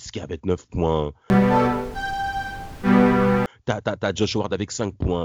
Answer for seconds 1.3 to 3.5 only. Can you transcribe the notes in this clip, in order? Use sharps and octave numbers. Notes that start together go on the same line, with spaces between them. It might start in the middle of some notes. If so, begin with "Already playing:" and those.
Already playing: B2 G3 B3
A4
G5
B2 G3 B3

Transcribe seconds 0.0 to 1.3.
avec 9 points.